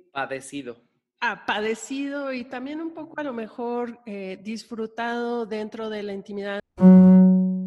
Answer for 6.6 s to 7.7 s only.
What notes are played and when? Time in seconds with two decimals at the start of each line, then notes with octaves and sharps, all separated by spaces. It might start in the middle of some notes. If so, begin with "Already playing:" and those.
6.79 F#3